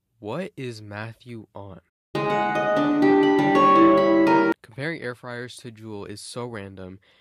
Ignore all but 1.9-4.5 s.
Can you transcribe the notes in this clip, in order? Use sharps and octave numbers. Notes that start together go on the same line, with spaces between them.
G#3
F#5
D#5
D4
G4
B5
G3
C#5
E4
B5
A#4